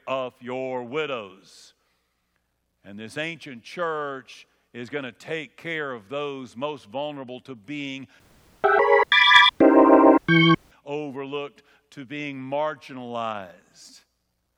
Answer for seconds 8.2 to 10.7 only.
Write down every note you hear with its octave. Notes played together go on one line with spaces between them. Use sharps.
G4 G#4 E5 F#5 G5
G#4 A#4 C#5 B5
B5 D6 G#6 A6
C#4 D#4 E4 G4 A#4 C5
E3 C#6 G6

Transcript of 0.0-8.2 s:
of your widows. And this ancient church is going to take care of those most vulnerable to being